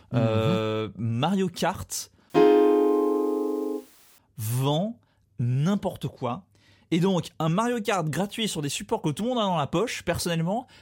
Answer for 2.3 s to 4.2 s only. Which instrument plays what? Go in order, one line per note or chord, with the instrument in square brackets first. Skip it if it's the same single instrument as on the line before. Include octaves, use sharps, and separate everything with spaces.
[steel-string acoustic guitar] C4 D#4 F4 G#4 A4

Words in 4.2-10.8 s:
vend n'importe quoi. Et donc, un Mario Kart gratuit sur des supports que tout le monde a dans la poche, personnellement,